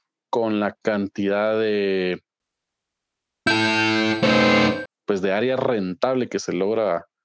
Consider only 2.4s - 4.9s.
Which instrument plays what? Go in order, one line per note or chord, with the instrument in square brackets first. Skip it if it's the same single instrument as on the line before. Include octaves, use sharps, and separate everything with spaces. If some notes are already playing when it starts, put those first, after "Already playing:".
[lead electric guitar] E4 A4 [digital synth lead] G6
[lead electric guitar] A3 D#4 [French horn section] C#4 B4 C5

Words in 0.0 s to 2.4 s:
con la cantidad de,